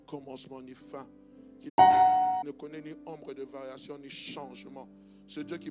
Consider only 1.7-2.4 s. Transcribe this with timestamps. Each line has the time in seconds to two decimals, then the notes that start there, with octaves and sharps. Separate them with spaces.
1.78 F#5 A#5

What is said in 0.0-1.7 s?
commencement ni fin, qui